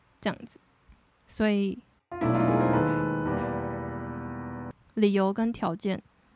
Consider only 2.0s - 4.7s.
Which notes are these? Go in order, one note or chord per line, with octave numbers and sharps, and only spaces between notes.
F4
E1 E2 B2 F#3 A3 D4 E4
D#4 F4
G#4 A#4
A#4 C5
D#2 D#3 G#3 A4 B4
E2 B2 G3 A#3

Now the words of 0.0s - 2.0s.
这样子。所以